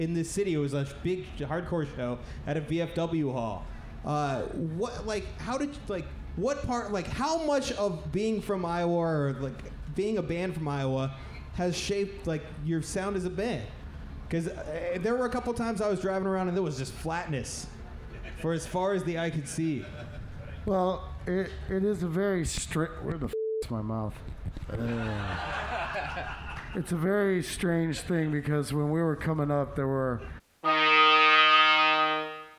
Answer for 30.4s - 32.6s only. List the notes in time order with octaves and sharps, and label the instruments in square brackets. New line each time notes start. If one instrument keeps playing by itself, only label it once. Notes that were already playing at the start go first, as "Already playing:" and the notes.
[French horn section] D#3 [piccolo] D#6